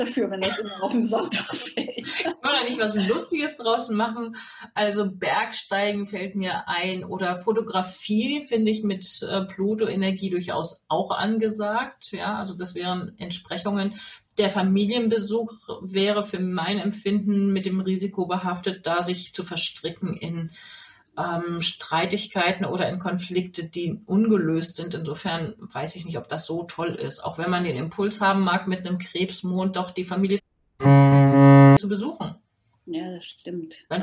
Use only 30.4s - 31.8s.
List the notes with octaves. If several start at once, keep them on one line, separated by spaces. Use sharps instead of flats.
C#3
C#3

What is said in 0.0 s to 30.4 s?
dafür, wenn das immer auf den Sonntag fällt. Ich kann da nicht was Lustiges draußen machen. Also Bergsteigen fällt mir ein oder Fotografie finde ich mit äh, Pluto-Energie durchaus auch angesagt. Ja, also das wären Entsprechungen der Familienbesuch wäre für mein Empfinden mit dem Risiko behaftet, da sich zu verstricken in ähm, Streitigkeiten oder in Konflikte, die ungelöst sind. Insofern weiß ich nicht, ob das so toll ist. Auch wenn man den Impuls haben mag, mit einem Krebsmond doch die Familie